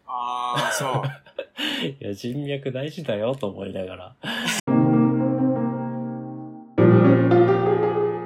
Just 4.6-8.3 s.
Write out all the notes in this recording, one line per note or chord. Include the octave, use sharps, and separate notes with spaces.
C3 D#3 A#3
A#3
C4
C4
A#3
A#2 F3 G3
G3
C#4
F4
G4
G#4
G#4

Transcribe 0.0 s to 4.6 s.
ああ、そう。いや、人脈大事だよと思いながら。